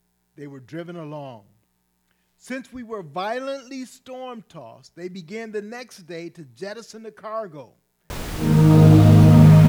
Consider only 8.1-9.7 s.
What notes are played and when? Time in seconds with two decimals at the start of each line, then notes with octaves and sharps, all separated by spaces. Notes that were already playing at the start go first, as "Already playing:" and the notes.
8.32 G#2 D#3 A#3 D#4